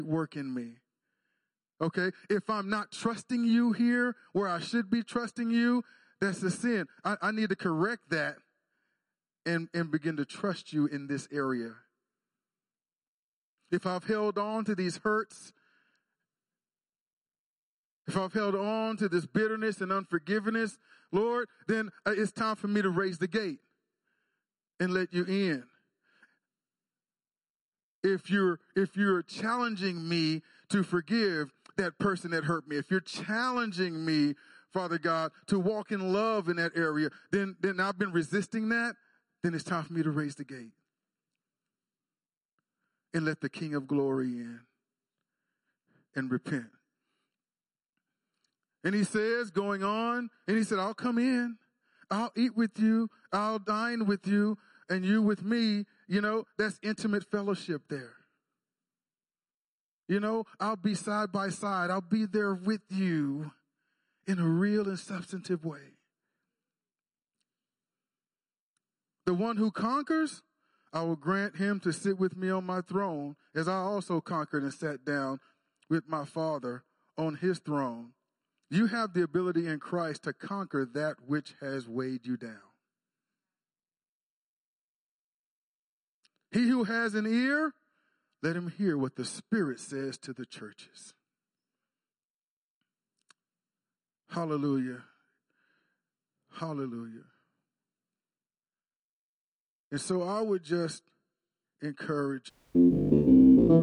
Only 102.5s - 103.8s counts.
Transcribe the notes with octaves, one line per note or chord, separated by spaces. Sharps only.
F2
G1
D2
C2
A#1
E3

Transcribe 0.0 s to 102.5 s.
work in me. Okay. If I'm not trusting you here where I should be trusting you, that's a sin. I, I need to correct that and, and begin to trust you in this area. If I've held on to these hurts, if I've held on to this bitterness and unforgiveness, Lord, then uh, it's time for me to raise the gate and let you in. If you're, if you're challenging me to forgive that person that hurt me, if you're challenging me, Father God, to walk in love in that area, then, then I've been resisting that, then it's time for me to raise the gate and let the King of glory in. and repent. And he says, going on, and he said, I'll come in. I'll eat with you. I'll dine with you and you with me. You know, that's intimate fellowship there. You know, I'll be side by side. I'll be there with you in a real and substantive way. The one who conquers, I will grant him to sit with me on my throne as I also conquered and sat down with my father on his throne. You have the ability in Christ to conquer that which has weighed you down. He who has an ear, let him hear what the Spirit says to the churches. Hallelujah. Hallelujah. And so I would just encourage